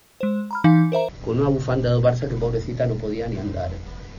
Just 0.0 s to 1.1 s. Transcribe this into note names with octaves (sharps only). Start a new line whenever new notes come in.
G#3 C5
A#5 B5 F6
E3 D#4 F5
A#4 C5 E5 A#5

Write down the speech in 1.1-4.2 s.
con una bufanda del Barça que pobrecita no podía ni andar.